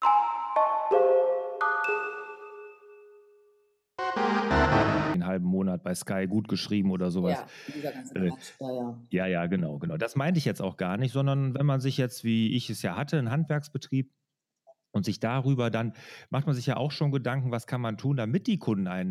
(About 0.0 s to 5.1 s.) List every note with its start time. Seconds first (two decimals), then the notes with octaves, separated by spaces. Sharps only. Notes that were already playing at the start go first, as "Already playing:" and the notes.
0.02 G#5 A#5 C6 E6
0.56 D#5 A5 C#6
0.91 G4 G#4 C5 F5
1.61 A5 D6 D#6 F#6
1.84 G#4 E7
3.99 F#4 C5
4.16 G#3 A#3 G4
4.51 D2 C4 E4 A#4 F#5 A5
4.72 G#2 C#3 A3 D#4 E4 G4
4.88 D#3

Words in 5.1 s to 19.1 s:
einen halben Monat bei Sky gut geschrieben oder sowas. Ja, äh, ja, ja. ja, ja, genau, genau. Das meinte ich jetzt auch gar nicht, sondern wenn man sich jetzt, wie ich es ja hatte, einen Handwerksbetrieb und sich darüber dann macht man sich ja auch schon Gedanken, was kann man tun, damit die Kunden einen